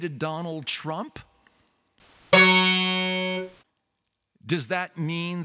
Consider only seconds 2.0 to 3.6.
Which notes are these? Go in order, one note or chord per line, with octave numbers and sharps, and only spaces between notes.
F#3 C#5